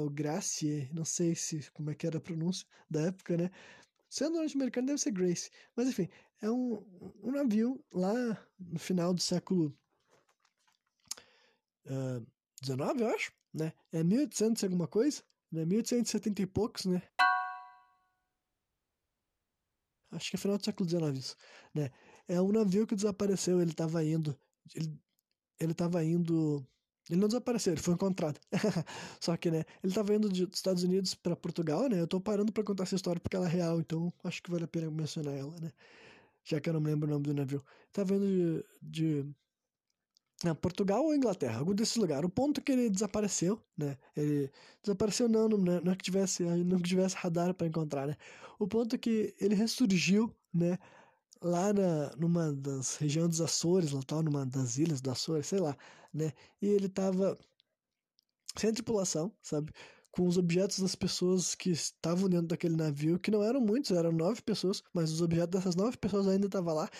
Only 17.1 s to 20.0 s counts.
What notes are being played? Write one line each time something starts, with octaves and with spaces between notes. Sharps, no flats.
F#5 B5 C#6 F#6 G6